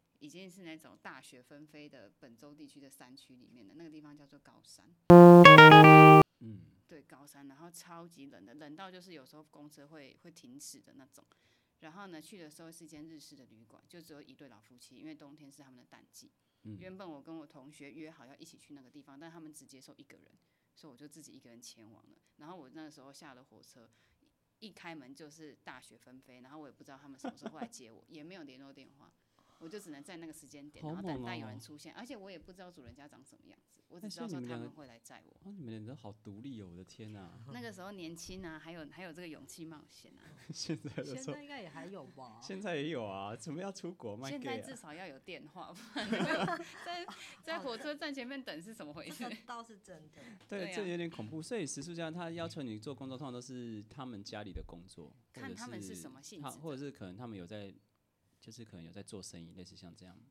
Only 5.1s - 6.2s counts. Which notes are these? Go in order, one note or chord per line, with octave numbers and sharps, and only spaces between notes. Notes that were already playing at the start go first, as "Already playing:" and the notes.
Already playing: F3
D#3 C#5
A#4
G#4
G4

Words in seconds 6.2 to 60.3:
嗯，对，高山，然后超级冷的，冷到就是有时候公车会会停止的那种。然后呢，去的时候是一间日式的旅馆，就只有一对老夫妻，因为冬天是他们的淡季。原本我跟我同学约好要一起去那个地方，但他们只接受一个人，所以我就自己一个人前往了。然后我那个时候下了火车，一开门就是大雪纷飞，然后我也不知道他们什么时候会来接我，也没有联络电话。我就只能在那个时间点，然后等待有人出现，而且我也不知道主人家长什么样子，我只那知道说他们会来载我。哦，你们两个好独立哦，我的天哪！那个时候年轻啊，还有还有这个勇气冒险啊， 现在的现在应该也还有吧？现在也有啊，怎么要出国卖现在至啊？少要有电话，在在火车站前面等是怎么回事？倒是真的。对，这有点恐怖。所以食宿家他要求你做工作，通常都是他们家里的工作，看他们是什么性质或者是可能他们有在，就是可能有在做生意，类似像这样。